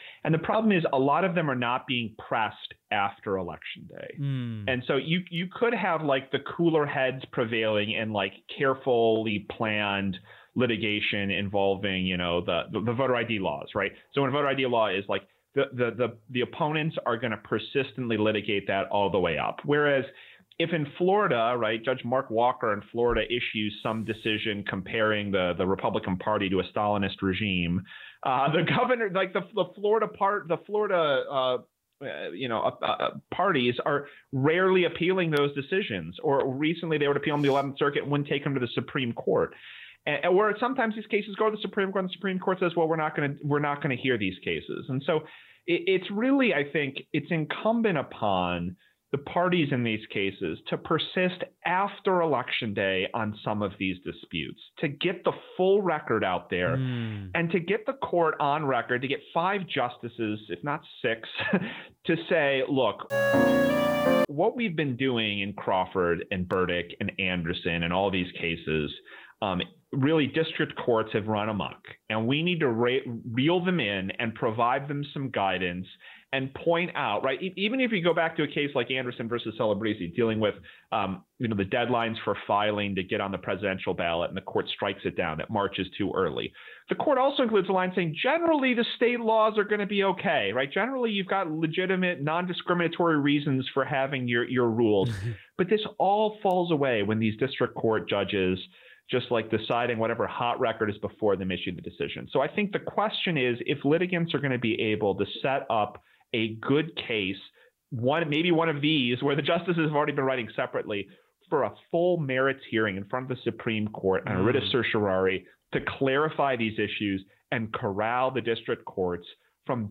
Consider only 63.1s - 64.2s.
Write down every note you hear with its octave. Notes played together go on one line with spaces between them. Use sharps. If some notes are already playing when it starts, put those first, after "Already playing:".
Already playing: B1 G#3 C#5
F2 D3 F3 A#3
D5
F3 A3 C4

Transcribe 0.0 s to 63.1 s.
And the problem is a lot of them are not being pressed after election day. Mm. And so you you could have like the cooler heads prevailing and like carefully planned litigation involving, you know, the, the, the voter ID laws, right? So when voter ID law is like the the the, the opponents are going to persistently litigate that all the way up. Whereas if in Florida, right, Judge Mark Walker in Florida issues some decision comparing the, the Republican Party to a Stalinist regime, uh, the governor, like the, the Florida part, the Florida, uh, uh, you know, uh, uh, parties are rarely appealing those decisions. Or recently, they would appeal on the 11th Circuit and wouldn't take them to the Supreme Court. And, where sometimes these cases go to the Supreme Court, and the Supreme Court says, "Well, we're not going to we're not going to hear these cases." And so it, it's really, I think, it's incumbent upon the parties in these cases to persist after election day on some of these disputes, to get the full record out there mm. and to get the court on record, to get five justices, if not six, to say, look,